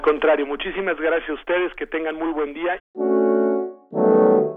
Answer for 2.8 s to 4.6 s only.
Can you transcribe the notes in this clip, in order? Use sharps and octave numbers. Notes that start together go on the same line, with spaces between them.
A3 C#4 D4 F#4
D#3 F#3 G3 A3 B3 C#4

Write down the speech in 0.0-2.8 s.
contrario, muchísimas gracias a ustedes, que tengan muy buen día